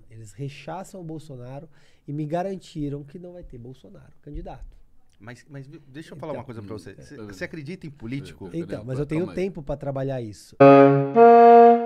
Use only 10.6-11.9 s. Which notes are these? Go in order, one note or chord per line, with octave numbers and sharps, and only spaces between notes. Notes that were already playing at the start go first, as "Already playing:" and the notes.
Already playing: C#3
A#3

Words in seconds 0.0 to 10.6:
Eles rechaçam o Bolsonaro e me garantiram que não vai ter Bolsonaro candidato. Mas, mas deixa eu falar Então, uma coisa pra você. Você, é. você acredita em político? Então, mas eu tenho tempo para trabalhar isso.